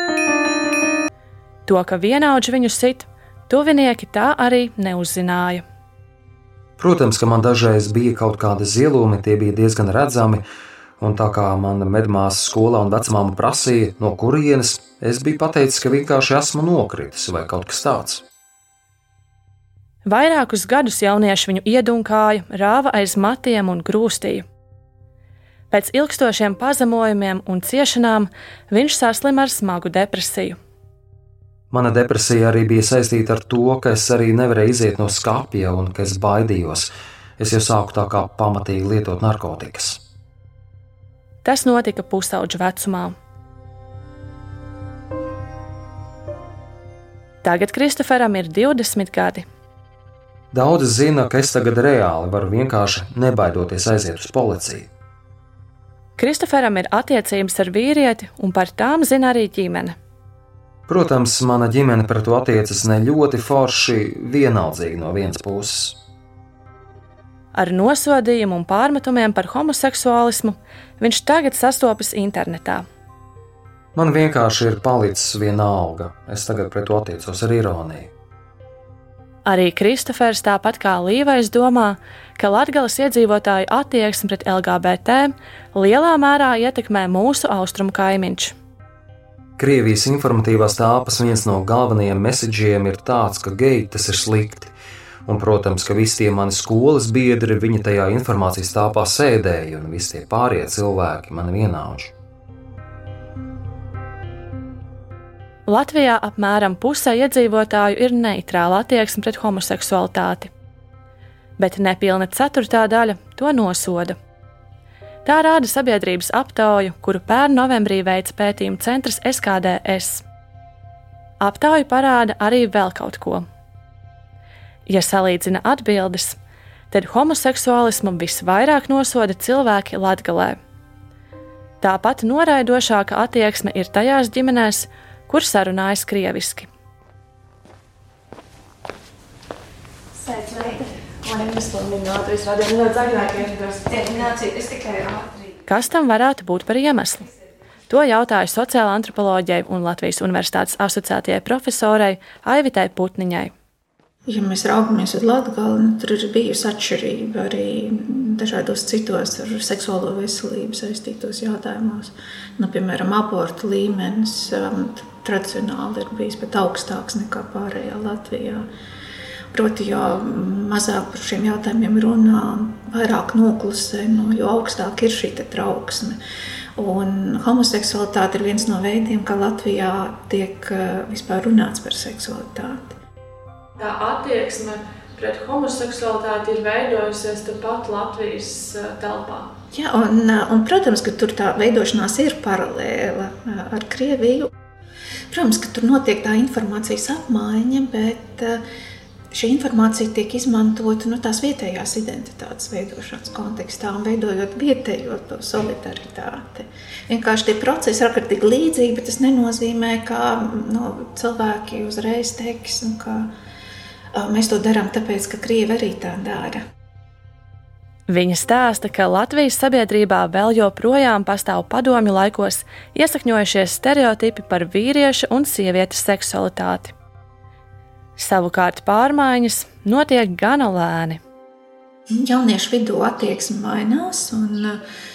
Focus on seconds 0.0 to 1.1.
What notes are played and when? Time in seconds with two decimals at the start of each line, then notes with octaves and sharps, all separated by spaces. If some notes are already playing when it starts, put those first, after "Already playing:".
Already playing: F4 A6
0.08 D#4
0.17 D#7
0.27 D4
0.45 D#4 A6
0.64 D4
0.73 D#7
0.82 D#4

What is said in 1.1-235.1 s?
To, ka vienaudži viņu sit, tuvinieki tā arī neuzzināja. Protams, ka man dažreiz bija kaut kādi zilumi, tie bija diezgan redzami, un tā kā mana medmāsa skolā un vecmāma prasīja, no kurienes, es biju pateicis, ka vienkārši esmu nokritis vai kaut kas tāds. Vairākus gadus jaunieši viņu iedunkāja, rāva aiz matiem un grūstīja. Pēc ilgstošiem pazemojumiem un ciešanām viņš saslima ar smagu depresiju. Mana depresija arī bija saistīta ar to, ka es arī nevarēju iziet no skāpja un ka es baidījos. Es jau sāku tā kā pamatīgi lietot narkotikas. Tas notika pusauģa vecumā. Tagad Kristoferam ir 20 gadi. Daudzi zina, ka es tagad reāli varu vienkārši nebaidoties aiziet uz policiju. Kristoferam ir attiecības ar vīrieti, un par tām zina arī ģimene. Protams, mana ģimene pret to attiecas ne ļoti forši, vienaldzīgi no vienas puses. Ar nosodījumu un pārmetumiem par homoseksuālismu viņš tagad sastopas internetā. Man vienkārši ir palicis viena alga. Es tagad pret to attiecos ar ironiju. Arī Kristofers, tāpat kā Līvais, domā, ka Latvijas iedzīvotāju attieksme pret LGBT lielā mērā ietekmē mūsu austrumu kaimiņš. Krievijas informatīvās tāpas viens no galvenajiem mesiģiem ir tāds, ka geji tas ir slikti. Un, protams, ka visi tie mani skolas biedri, viņi tajā informācijas tāpā sēdēja, un visi tie pārējie cilvēki man vienādi. Latvijā apmēram pusē iedzīvotāju ir neitrāla attieksme pret homoseksualitāti, bet nepilna ceturtā daļa to nosoda. Tā rāda sabiedrības aptauju, kuru pērn novembrī veica pētījuma centrs SKDS. Aptauja parāda arī vēl kaut ko. Ja salīdzina atbildes, tad homoseksuālismu visvairāk nosoda cilvēki Latvijā. Tāpat noraidošāka attieksme ir tajās ģimenēs, kur sarunājas krieviski. Sveicināti! Kas tam varētu būt par iemeslu? To jautāju sociālā antropoloģijai un Latvijas Universitātes asociētajai profesorai Aivitai Putniņai. Ja mēs raugamies uz Latviju, nu, tur ir bijusi atšķirība arī dažādos citos ar seksuālo veselību saistītos jautājumos. Nu, piemēram, abortu līmenis um, tradicionāli ir bijis pat augstāks nekā pārējā Latvijā. Proti, jo mazāk par šiem jautājumiem runā, vairāk noklusē, no, nu, jo augstāka ir šī trauksme. Un homoseksualitāte ir viens no veidiem, kā Latvijā tiek eh, vispār runāts par seksualitāti. Tā attieksme pret homoseksualitāti ir veidojusies tepat Latvijas eh, telpā. Jā, un, eh, un, protams, ka tur tā veidošanās ir paralēla ar Krieviju. Protams, ka tur notiek tā informācijas apmaiņa, bet uh, šī informācija tiek izmantota nu, tās vietējās identitātes veidošanas kontekstā un veidojot vietējo to solidaritāti. Vienkārši tie procesi ir ārkārtīgi līdzīgi, bet tas nenozīmē, ka nu, cilvēki uzreiz teiks, nu, ka mēs to darām tāpēc, ka Krievi arī tā dara. Viņa stāsta, ka Latvijas sabiedrībā vēl joprojām pastāv padomju laikos iesakņojušies stereotipi par vīrieša un sievietes seksualitāti. Savukārt pārmaiņas notiek gana lēni. Jauniešu vidū attieksme mainās, un uh,